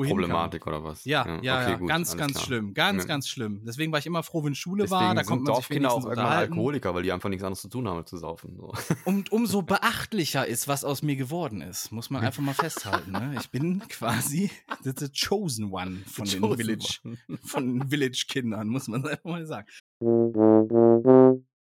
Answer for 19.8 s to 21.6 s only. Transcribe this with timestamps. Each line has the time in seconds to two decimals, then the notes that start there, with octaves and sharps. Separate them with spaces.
20.01 A#2
20.36 A2
20.71 A#2
21.05 C3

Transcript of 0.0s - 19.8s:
hin kann. Dorfkind-Problematik oder was? Ja, ja, ja, okay, gut, ganz, ganz klar. schlimm, ganz, Ja. ganz schlimm. Deswegen war ich immer froh, wenn Schule Deswegen war, da kommt man sich Dorfkinder auch wenigstens irgendwann. Alkoholiker, weil die einfach nichts anderes zu tun haben, zu saufen. So. Und umso beachtlicher ist, was aus mir geworden ist, muss man einfach mal festhalten. Ne? Ich bin quasi the, chosen one von den Chosen Village, one. von den Village-Kindern, muss man einfach mal sagen.